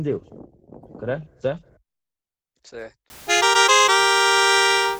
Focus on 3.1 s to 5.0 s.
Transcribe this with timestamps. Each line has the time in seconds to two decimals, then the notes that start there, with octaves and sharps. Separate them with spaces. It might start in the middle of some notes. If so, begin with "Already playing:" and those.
3.29 F4 G#4
3.42 G4 A#4
3.55 G4 A#4
3.68 G#4 C5
3.89 G4 A#4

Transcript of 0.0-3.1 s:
Deus. Certo? Certo,